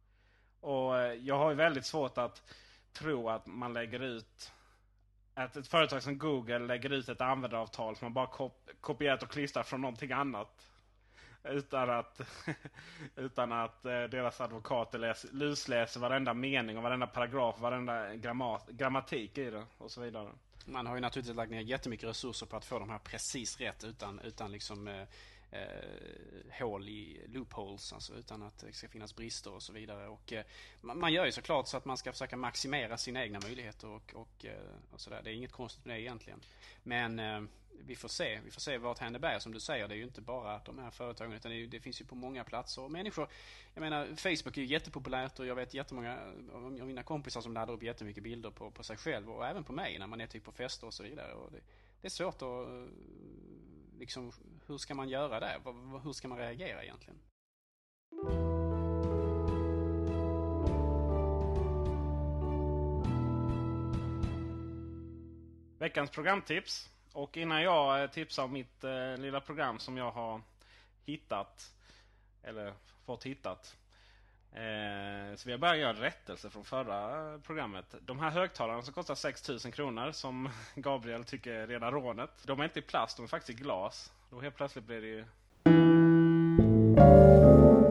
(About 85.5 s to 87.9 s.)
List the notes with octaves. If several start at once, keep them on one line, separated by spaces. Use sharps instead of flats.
E3
A2
D2 D3 G3 C#5 D5 F5
A#2 G#3 A3 C4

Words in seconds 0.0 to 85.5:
Och eh, jag har ju väldigt svårt att tro att man lägger ut... Att ett företag som Google lägger ut ett användaravtal som man bara kop kopierat och klistrat från någonting annat. Utan att, utan att eh, deras advokater läs, lusläser varenda mening och varenda paragraf, varenda grammat, grammatik i det och så vidare. Man har ju naturligtvis lagt ner jättemycket resurser på att få de här precis rätt utan, utan liksom eh, eh, hål i loopholes, alltså utan att det ska finnas brister och så vidare. Och, eh, man gör ju såklart så att man ska försöka maximera sina egna möjligheter och, och, eh, och sådär. Det är inget konstigt med det egentligen. Men eh, vi får se. Vi får se vart händer bär. Som du säger, det är ju inte bara de här företagen utan det, ju, det, finns ju på många platser. Och människor, jag menar Facebook är ju jättepopulärt och jag vet jättemånga av mina kompisar som laddar upp jättemycket bilder på, på sig själv och även på mig när man är typ på fester och så vidare. Och det, det är svårt att eh, liksom, hur ska man göra det? Hur ska man reagera egentligen? Veckans programtips. Och innan jag eh, tipsar om mitt eh, lilla program som jag har hittat. Eller fått hittat. Eh, så vi har börjat göra rättelse från förra programmet. De här högtalarna som kostar 6000 kronor som Gabriel tycker är rena rånet. De är inte i plast, de är faktiskt i glas. Då helt plötsligt blir det ju